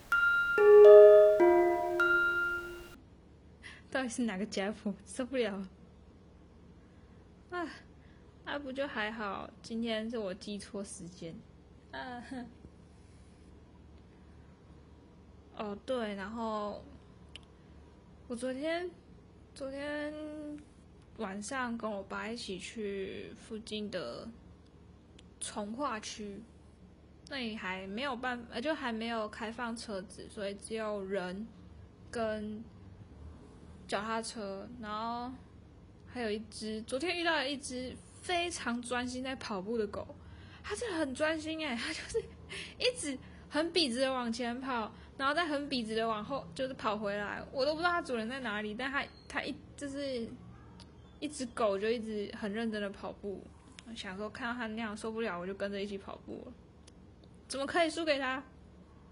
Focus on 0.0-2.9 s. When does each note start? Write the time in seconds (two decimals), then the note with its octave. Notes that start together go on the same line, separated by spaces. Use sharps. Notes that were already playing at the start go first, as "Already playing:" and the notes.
0.12 F6
0.58 G#4
0.85 D#5
1.40 F4
2.00 F6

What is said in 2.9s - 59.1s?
到底是哪个家伙？受不了！啊！那不就还好？今天是我记错时间。啊哼。哦对，然后我昨天昨天晚上跟我爸一起去附近的从化区，那里还没有办法，就还没有开放车子，所以只有人跟脚踏车，然后还有一只，昨天遇到了一只。非常专心在跑步的狗，它是很专心哎，它就是一直很笔直的往前跑，然后再很笔直的往后，就是跑回来。我都不知道它主人在哪里，但它它一就是一只狗就一直很认真的跑步。想说看到它那样受不了，我就跟着一起跑步了。怎么可以输给它？